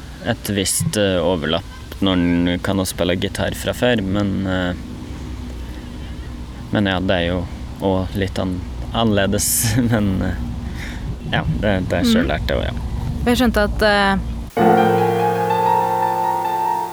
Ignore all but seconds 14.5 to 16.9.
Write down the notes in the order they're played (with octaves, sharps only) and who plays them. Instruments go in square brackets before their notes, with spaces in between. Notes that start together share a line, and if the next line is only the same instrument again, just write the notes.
[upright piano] A2 F3 A#3 [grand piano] F#5
[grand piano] G5
G#5
G#5
G#5
A5
A#5
A5
A5
A#5
A5
A#5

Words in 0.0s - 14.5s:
et visst eh, overlapp når en kan spille gitar fra før, men Men ja, det er jo òg litt an annerledes. Men eh, ja, det, det er sjøl lært, det òg, ja. Jeg skjønte at eh,